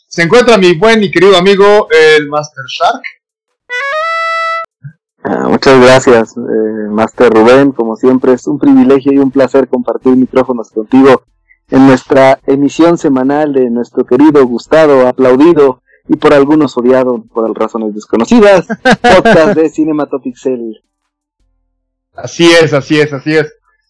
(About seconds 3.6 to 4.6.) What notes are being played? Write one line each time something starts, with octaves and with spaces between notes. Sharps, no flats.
B4
C#5
D#5
E5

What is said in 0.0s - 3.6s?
Se encuentra mi buen y querido amigo, el Master Shark.